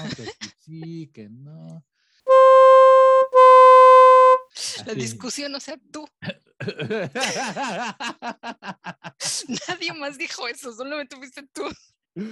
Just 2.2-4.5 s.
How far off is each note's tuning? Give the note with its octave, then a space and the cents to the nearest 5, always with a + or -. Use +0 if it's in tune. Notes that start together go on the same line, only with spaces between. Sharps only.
C5 +10
C5 -30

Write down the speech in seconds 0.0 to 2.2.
que sí, sí, que no.